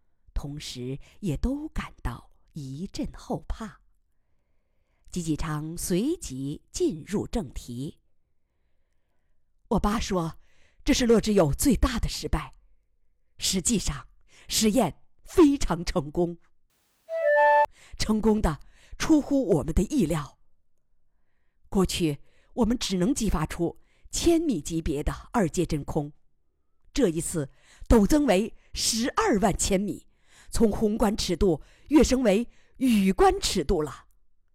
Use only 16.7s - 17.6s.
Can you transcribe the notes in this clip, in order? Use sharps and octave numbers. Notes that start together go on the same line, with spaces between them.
E5
D5
A5